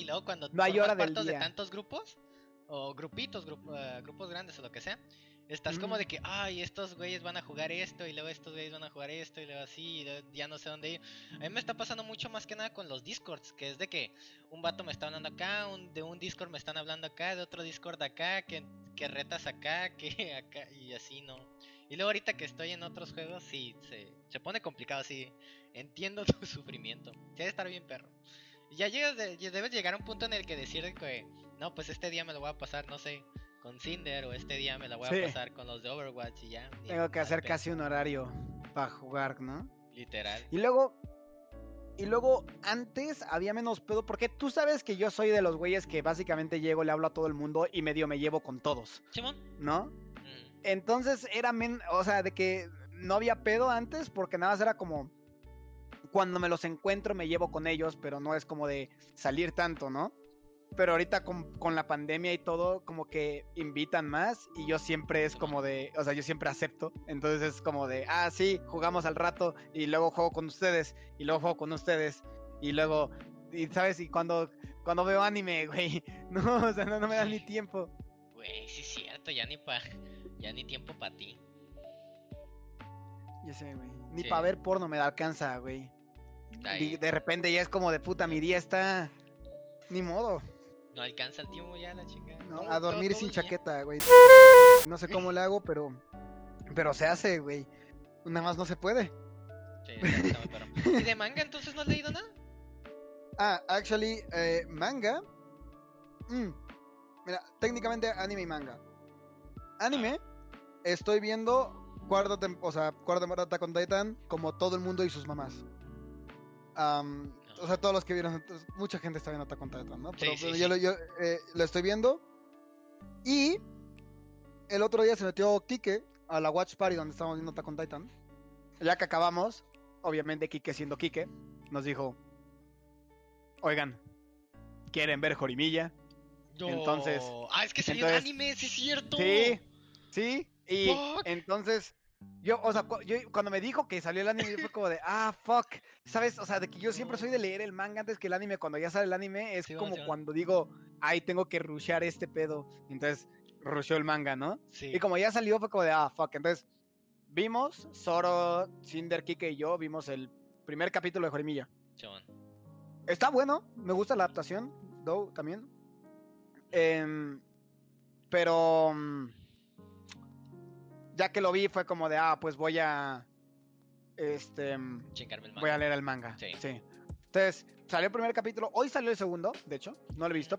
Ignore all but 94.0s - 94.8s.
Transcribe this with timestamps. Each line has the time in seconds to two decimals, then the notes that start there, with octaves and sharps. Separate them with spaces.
94.09 B4
94.28 C5
94.54 B4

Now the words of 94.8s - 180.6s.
No sé cómo le hago, pero. Pero se hace, güey. Nada más no se puede. Sí, está muy perro. ¿Y de manga entonces no has leído nada? Ah, actually, eh, manga. Mm, Mira, técnicamente anime y manga. Anime, estoy viendo cuarta, o sea, cuarta temporada de Attack on Titan como todo el mundo y sus mamás. O sea, todos los que vieron, mucha gente está viendo Attack on Titan, ¿no? Pero, Sí, sí, yo, eh, lo estoy viendo. Y el otro día se metió Kike a la Watch Party donde estábamos viendo Attack on Titan. Ya que acabamos, obviamente Kike siendo Kike, nos dijo, oigan, ¿quieren ver Jorimilla? Yo- Entonces- Ah, es que salió entonces- un anime, sí es cierto. Sí, sí. Y Fuck. entonces, yo, o sea, cu- yo, cuando me dijo que salió el anime, yo fue como de, ah, fuck. ¿Sabes? O sea, de que yo siempre soy de leer el manga antes que el anime. Cuando ya sale el anime, es Sí, como cuando digo, ay, tengo que rushear este pedo. Entonces, rusheó el manga, ¿no? Sí. Y como ya salió, fue como de, ah, fuck. Entonces, vimos, Zoro, Cinder, Kike y yo, vimos el primer capítulo de Jorimilla. Chabón. Está bueno, me gusta la adaptación, though, también. Em, pero mm, ya que lo vi fue como de, ah, pues voy a este Chingarme el manga. voy a leer el manga. Sí. Sí. Entonces, salió el primer capítulo, hoy salió el segundo, de hecho, no lo he visto,